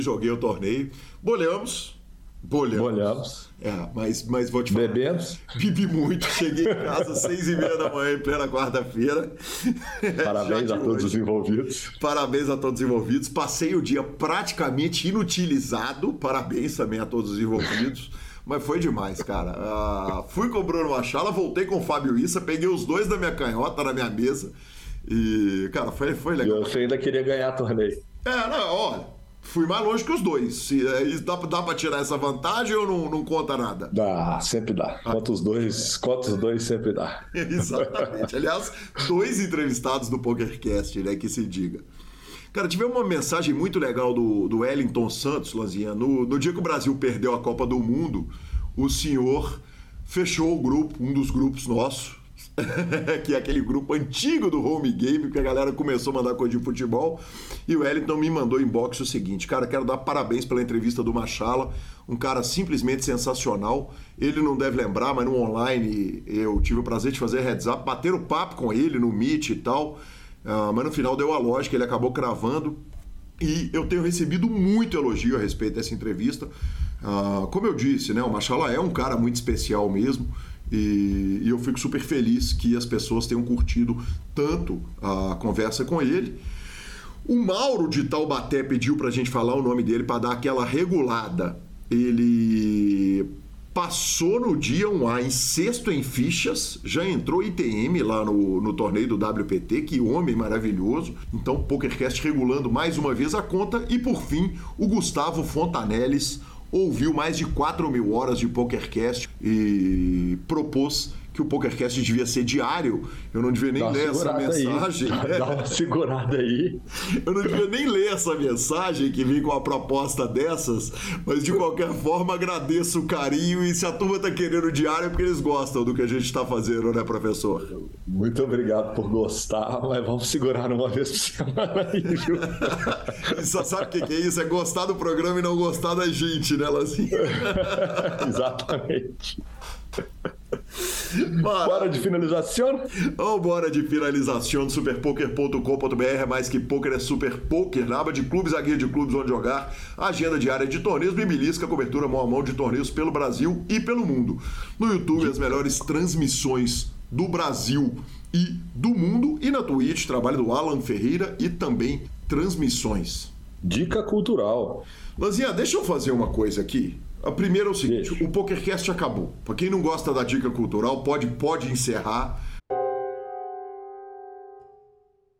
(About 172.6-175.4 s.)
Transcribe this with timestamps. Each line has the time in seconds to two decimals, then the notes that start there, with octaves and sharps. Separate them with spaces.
172.70 G4 G#4 C5 F#5 G5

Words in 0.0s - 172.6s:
joguei o torneio. Bolhamos. Bolhamos. Bolhamos. É, mas, mas vou te falar. Bebemos. Bebi muito. Cheguei em casa às seis e meia da manhã, em plena quarta-feira. Parabéns a todos os envolvidos. Parabéns a todos os envolvidos. Passei o dia praticamente inutilizado. Parabéns também a todos os envolvidos. Mas foi demais, cara. Uh, fui com o Bruno Machala, voltei com o Fábio Issa, peguei os dois da minha canhota na minha mesa. E, cara, foi, foi legal. E você ainda queria ganhar torneio. É, não, olha. Fui mais longe que os dois. Se, é, dá, dá pra tirar essa vantagem ou não, não conta nada? Dá, sempre dá. Conta os dois, conta os dois, sempre dá. Exatamente. Aliás, dois entrevistados do PokerCast, né? Que se diga. Cara, tivemos uma mensagem muito legal do, do Wellington Santos, Lanzinha. No, no dia que o Brasil perdeu a Copa do Mundo, o senhor fechou o grupo, um dos grupos nossos, que é aquele grupo antigo do home game, que a galera começou a mandar coisa de futebol. E o Wellington me mandou inbox o seguinte: Cara, quero dar parabéns pela entrevista do Machala, um cara simplesmente sensacional. Ele não deve lembrar, mas no online eu tive o prazer de fazer heads up, bater o papo com ele no Meet e tal. Uh, mas no final deu a lógica, ele acabou cravando. E eu tenho recebido muito elogio a respeito dessa entrevista. Uh, como eu disse, né, o Machala é um cara muito especial mesmo. E, e, eu fico super feliz que as pessoas tenham curtido tanto a conversa com ele. O Mauro de Taubaté pediu para a gente falar o nome dele para dar aquela regulada. Ele passou no dia 1A em sexto em fichas, já entrou ITM lá no, no torneio do WPT, que homem maravilhoso. Então, PokerCast regulando mais uma vez a conta. E por fim, o Gustavo Fontanelles ouviu mais de 4 mil horas de PokerCast e propôs que o PokerCast devia ser diário. Eu não devia nem ler essa mensagem. Dá uma segurada aí. Eu não devia nem ler essa mensagem que vem com uma proposta dessas, mas de qualquer forma agradeço o carinho e se a turma está querendo diário é porque eles gostam do que a gente está fazendo, né, professor? Muito obrigado por gostar, mas vamos segurar uma vez por semana aí, viu? Só sabe o que, que é isso? É gostar do programa e não gostar da gente, né, Lazinho? Exatamente. Bora de finalização? Oh, bora de finalização superpoker.com.br mais que poker é super poker, na aba de clubes, a guia de clubes onde jogar, agenda diária de torneios, bibilisca, cobertura mão a mão de torneios pelo Brasil e pelo mundo. No YouTube, as melhores transmissões do Brasil e do mundo e na Twitch, trabalho do Alan Ferreira e também transmissões. Dica cultural. Lanzinha, deixa eu fazer uma coisa aqui. A primeira é o seguinte: Deixa. o PokerCast acabou. Para quem não gosta da dica cultural, pode, pode encerrar,